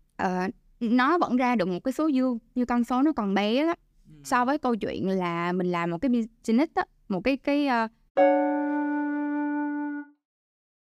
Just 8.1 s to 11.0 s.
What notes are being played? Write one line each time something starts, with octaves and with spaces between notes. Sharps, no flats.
D4 C#5 F#5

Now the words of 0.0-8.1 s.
uh, nó vẫn ra được một cái số dư như con số nó còn bé đó ừ. so với câu chuyện là mình làm một cái business á một cái cái uh,